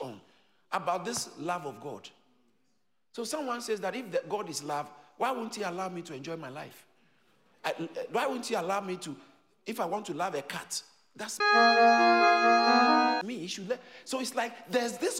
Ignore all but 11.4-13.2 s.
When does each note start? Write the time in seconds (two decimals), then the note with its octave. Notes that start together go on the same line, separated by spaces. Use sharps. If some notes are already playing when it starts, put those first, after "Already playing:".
Already playing: G#4 G#5
11.54 A#3
11.76 A#3
11.99 F4
12.21 G#4
12.43 A#3
12.66 B3
12.88 D#4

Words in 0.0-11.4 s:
on about this love of God. So someone says that if God is love, why won't He allow me to enjoy my life? I, eh, why won't He allow me to, if I want to love a cat, that's